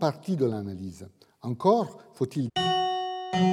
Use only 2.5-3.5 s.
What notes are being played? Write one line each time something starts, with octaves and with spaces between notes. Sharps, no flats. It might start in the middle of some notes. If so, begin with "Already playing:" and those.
F#4
F#3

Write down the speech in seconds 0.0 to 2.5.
partie de l'analyse. Encore faut-il